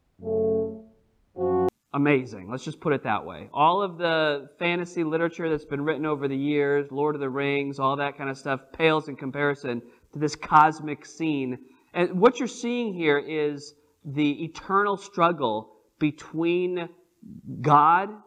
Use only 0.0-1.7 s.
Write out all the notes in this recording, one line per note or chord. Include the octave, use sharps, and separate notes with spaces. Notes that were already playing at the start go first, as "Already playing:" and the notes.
F#2 C#3 A3
F#2 F3 C4 F#4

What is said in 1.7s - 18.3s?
amazing. Let's just put it that way. All of the fantasy literature that's been written over the years, Lord of the Rings, all that kind of stuff, pales in comparison to this cosmic scene. And what you're seeing here is the eternal struggle between God